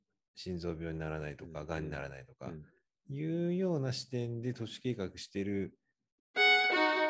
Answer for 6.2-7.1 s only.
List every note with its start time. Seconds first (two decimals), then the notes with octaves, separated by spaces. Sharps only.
6.35 G#4 F#5
6.72 D#4 F#4